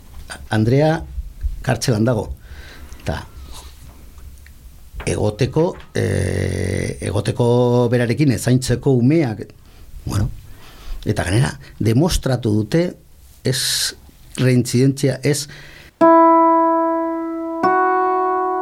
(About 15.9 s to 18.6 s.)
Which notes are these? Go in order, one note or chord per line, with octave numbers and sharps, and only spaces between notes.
E4
F#4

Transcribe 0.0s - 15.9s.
Andrea kartzelan dago. Eta egoteko e, egoteko berarekin ezaintzeko umeak bueno, eta ganera demostratu dute ez reintzidentzia ez